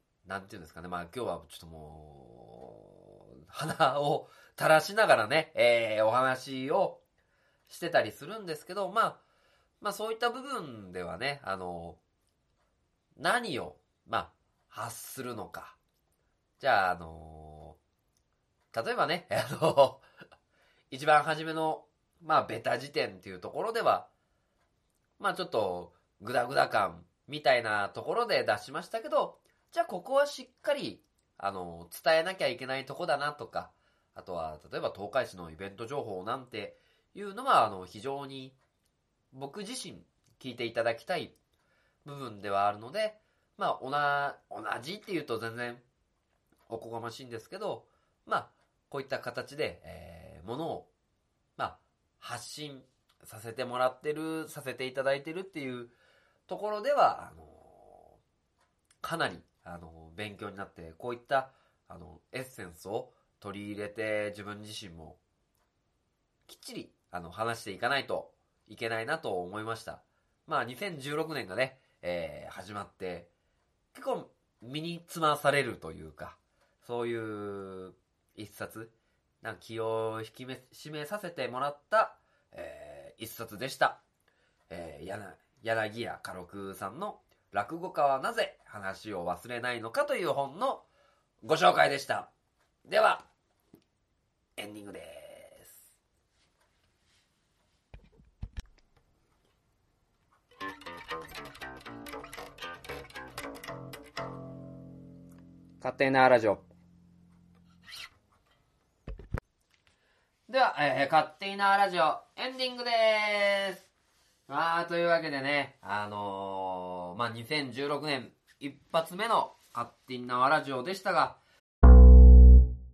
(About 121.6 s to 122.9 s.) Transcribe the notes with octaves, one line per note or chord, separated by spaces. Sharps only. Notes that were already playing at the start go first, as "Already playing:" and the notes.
B1